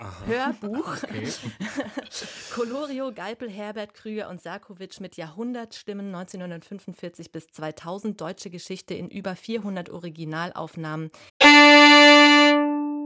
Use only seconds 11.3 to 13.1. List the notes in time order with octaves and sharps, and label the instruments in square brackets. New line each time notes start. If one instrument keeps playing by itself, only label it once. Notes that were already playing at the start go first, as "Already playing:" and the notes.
[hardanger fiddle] D4 D5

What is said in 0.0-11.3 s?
Aha. Hörbuch. Okay. Colorio, Geipel, Herbert, Krüger und Sarkovic mit Jahrhundertstimmen 1945 bis 2000. Deutsche Geschichte in über 400 Originalaufnahmen